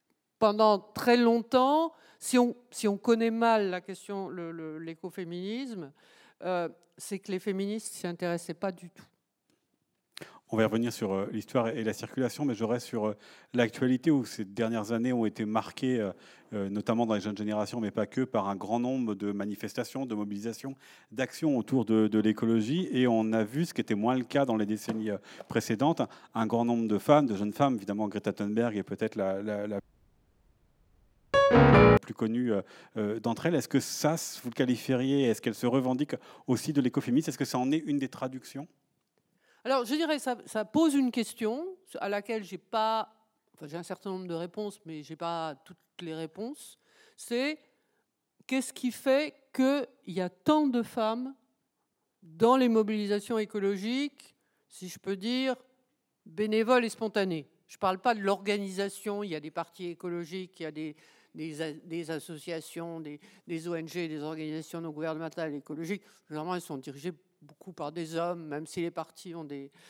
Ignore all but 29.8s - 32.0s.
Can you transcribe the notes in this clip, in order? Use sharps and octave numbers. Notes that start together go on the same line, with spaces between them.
C#5
C#2 A#3 B3
A#1 A#2 G#3 B4 D5 D7